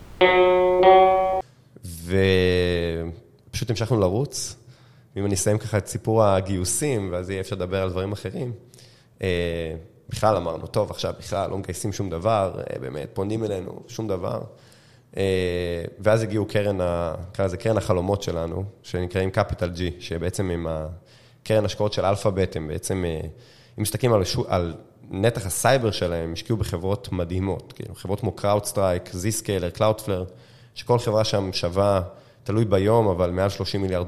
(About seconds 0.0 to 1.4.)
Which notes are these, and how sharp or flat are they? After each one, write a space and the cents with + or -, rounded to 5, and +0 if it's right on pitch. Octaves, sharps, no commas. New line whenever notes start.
F#3 -30
F#3 +30